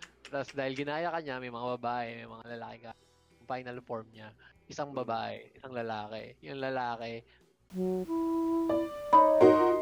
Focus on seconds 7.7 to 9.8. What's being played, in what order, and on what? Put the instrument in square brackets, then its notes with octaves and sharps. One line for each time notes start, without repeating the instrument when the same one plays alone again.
[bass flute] F#3
E4
[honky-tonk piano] D5
[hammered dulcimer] D#4 [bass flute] C#5 [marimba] B5
[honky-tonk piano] D#4 F#4 A#4 [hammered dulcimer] C6
[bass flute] F4